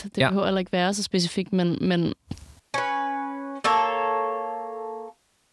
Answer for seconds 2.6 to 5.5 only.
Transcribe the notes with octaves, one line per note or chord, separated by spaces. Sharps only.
C#4 B4
A#3 A4 C#5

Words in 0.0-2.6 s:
Det ja. behøver heller ikke være så specifikt, men, men